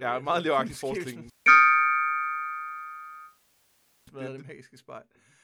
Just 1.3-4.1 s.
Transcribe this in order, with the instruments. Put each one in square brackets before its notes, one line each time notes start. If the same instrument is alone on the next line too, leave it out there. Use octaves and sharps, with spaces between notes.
[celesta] D#6 F6 G6 A6 C#7 D7